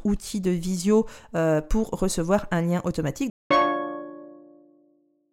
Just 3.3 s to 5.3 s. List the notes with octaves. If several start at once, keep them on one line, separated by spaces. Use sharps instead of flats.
D4 F4 C#5 C#6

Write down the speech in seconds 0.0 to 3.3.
outil de visio euh, pour recevoir un lien automatique.